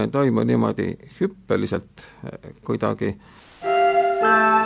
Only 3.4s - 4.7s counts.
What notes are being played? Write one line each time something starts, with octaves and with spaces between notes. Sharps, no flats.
G4 E5 F5
A3 A4 A5 E6 G6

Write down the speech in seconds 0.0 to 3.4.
ei toimu niimoodi hüppeliselt äh, kuidagi